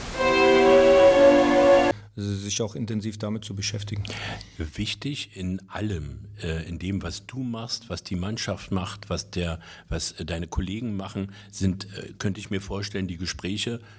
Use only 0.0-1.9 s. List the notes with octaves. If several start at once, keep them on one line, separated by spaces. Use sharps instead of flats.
B3 E4 G4 C5
C#5
B3 D4 F4
C#5